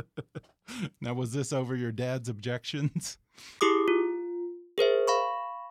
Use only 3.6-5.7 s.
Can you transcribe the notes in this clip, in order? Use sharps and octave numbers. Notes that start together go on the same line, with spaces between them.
E4 G4 G#4 D6 D#6
F4
G#4 A#4 C5 E5
F5 B5 C#6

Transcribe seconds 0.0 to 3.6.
Now, was this over your dad's objections?